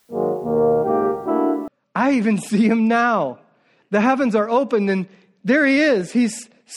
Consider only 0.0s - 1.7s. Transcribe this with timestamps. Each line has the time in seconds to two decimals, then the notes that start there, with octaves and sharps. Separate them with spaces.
0.11 G#2 D#3 F#3 G#3 A#3
0.42 D#2 B2 D#3 A#3
0.83 C#2 G#2 A#3 G4
1.25 A3 A#3 D4 E4 F#4